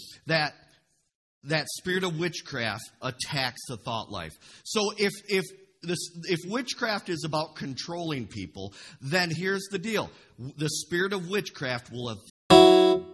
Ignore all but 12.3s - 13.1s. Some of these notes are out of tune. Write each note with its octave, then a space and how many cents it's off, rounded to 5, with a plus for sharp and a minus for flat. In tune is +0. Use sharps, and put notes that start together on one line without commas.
F#3 +0 E4 +0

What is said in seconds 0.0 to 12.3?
That that spirit of witchcraft attacks the thought life. So if if this, if witchcraft is about controlling people, then here's the deal the spirit of witchcraft will,